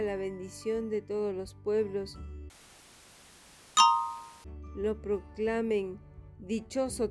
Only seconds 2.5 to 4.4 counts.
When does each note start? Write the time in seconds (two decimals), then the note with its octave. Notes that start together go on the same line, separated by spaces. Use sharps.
3.77 A#5 C6 D#6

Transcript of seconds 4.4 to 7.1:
lo proclamen dichoso